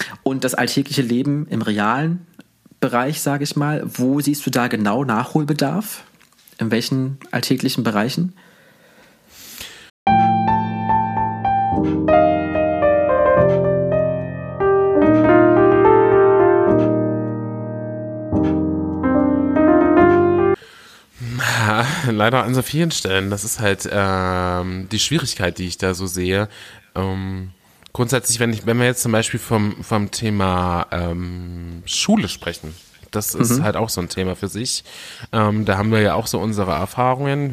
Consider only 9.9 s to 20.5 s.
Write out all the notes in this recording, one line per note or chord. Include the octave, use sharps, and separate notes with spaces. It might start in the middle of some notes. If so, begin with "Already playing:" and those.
A2 F3 G5
A5
A5
A5
G5
F2 D#3 G3
D#5
F5
D#5
D5
C5
D5
C5
F2 C3 F3 D5
D5
D#5
G4
D4
A#2 G3 D#4
D#4
F4
G4
G4
A4
G4
F4
A#2 G3 D#4
F2 D#3 G3
C4
D4
D#4
F4
D#4
G2 D3 G3 F4
G4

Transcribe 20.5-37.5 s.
Leider an so vielen Stellen. Das ist halt ähm, die Schwierigkeit, die ich da so sehe. Ähm, grundsätzlich, wenn ich, wenn wir jetzt zum Beispiel vom, vom Thema ähm, Schule sprechen, das ist mhm. halt auch so ein Thema für sich. Ähm, da haben wir ja auch so unsere Erfahrungen.